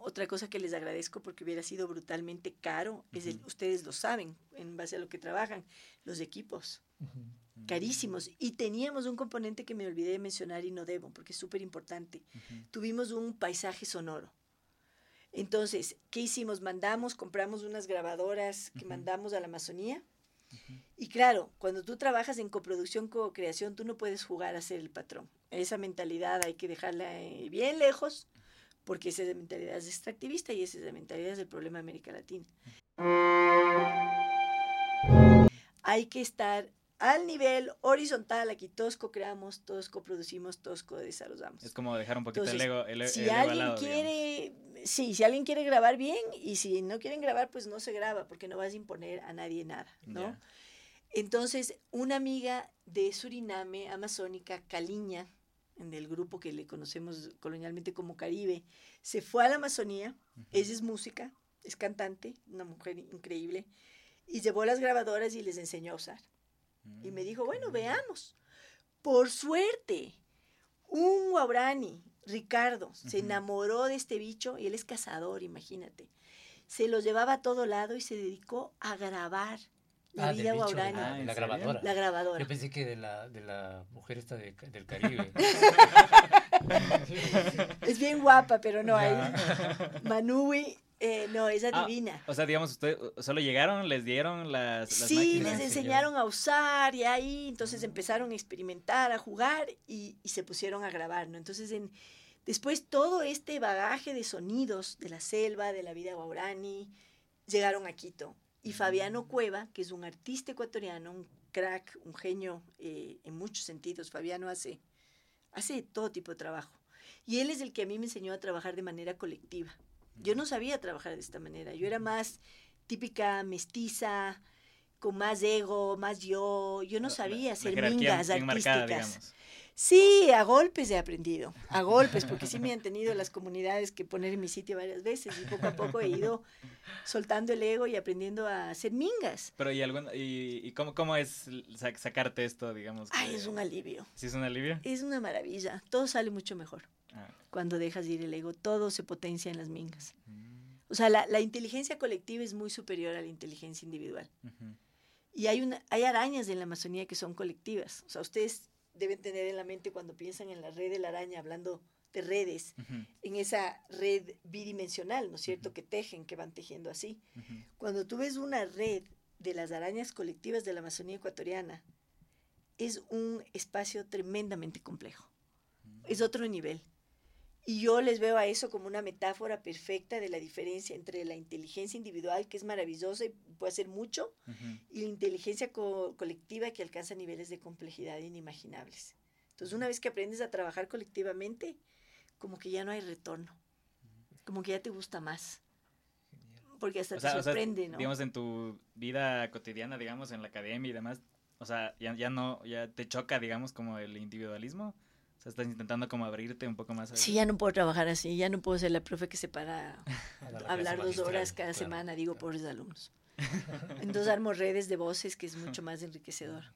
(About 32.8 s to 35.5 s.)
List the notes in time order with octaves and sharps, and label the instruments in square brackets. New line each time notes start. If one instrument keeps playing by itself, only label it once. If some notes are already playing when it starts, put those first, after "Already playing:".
[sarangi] F3
G5
[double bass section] F1 B2 [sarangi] G#4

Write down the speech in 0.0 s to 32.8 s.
Otra cosa que les agradezco porque hubiera sido brutalmente caro, es el, ustedes lo saben, en base a lo que trabajan, los equipos, carísimos. Y teníamos un componente que me olvidé de mencionar y no debo, porque es súper importante. Tuvimos un paisaje sonoro. Entonces, ¿qué hicimos? Mandamos, compramos unas grabadoras que mandamos a la Amazonía. Y claro, cuando tú trabajas en coproducción, co-creación, tú no puedes jugar a ser el patrón. Esa mentalidad hay que dejarla eh, bien lejos, porque esa mentalidad es extractivista y esa es mentalidad del problema de América Latina.